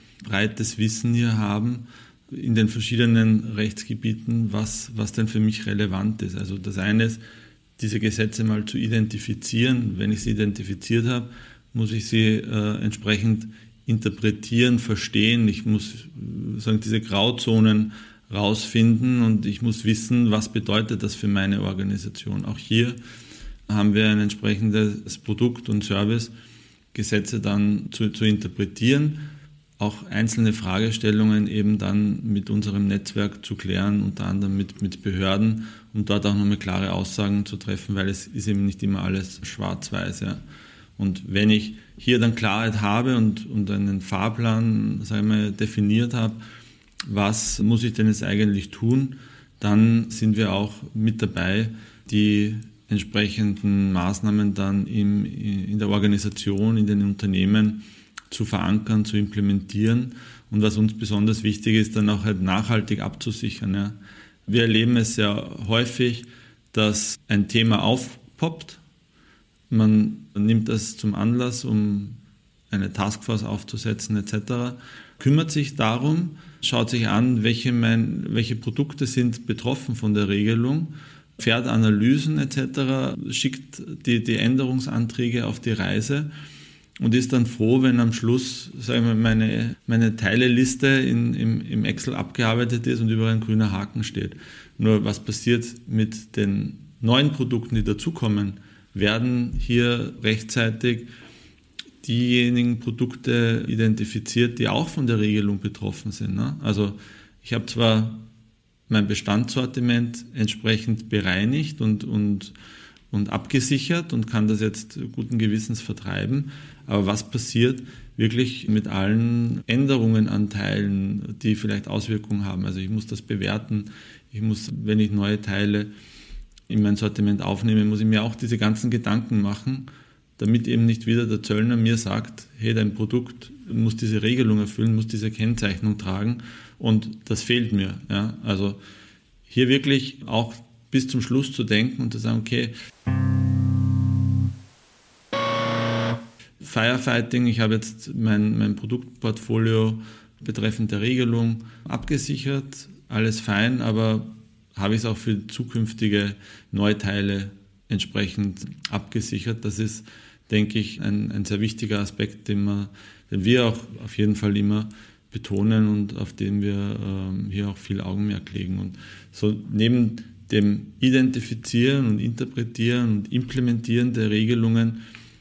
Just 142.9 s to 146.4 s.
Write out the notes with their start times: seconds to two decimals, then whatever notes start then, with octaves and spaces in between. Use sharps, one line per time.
143.07 G2 C3
145.33 A#2 C#5